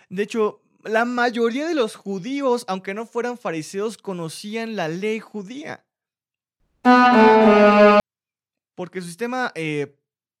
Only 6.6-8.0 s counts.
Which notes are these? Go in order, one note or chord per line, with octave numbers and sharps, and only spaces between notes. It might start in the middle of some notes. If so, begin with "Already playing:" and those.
B3
A3
G#3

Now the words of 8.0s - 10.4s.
Porque su sistema eh,